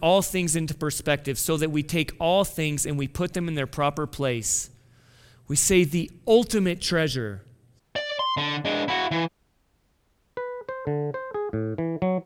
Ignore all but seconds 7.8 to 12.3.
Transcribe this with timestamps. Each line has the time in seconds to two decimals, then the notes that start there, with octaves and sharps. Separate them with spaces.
7.96 D5
8.19 C6
8.37 D3
8.65 G#3 D4
8.88 E4 F#4
9.11 E3
10.37 B4
10.69 C5
10.87 D3
11.14 C5
11.34 G#4
11.53 A2
11.78 E3
12.02 F#3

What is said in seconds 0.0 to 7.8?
all things into perspective so that we take all things and we put them in their proper place. We say the ultimate treasure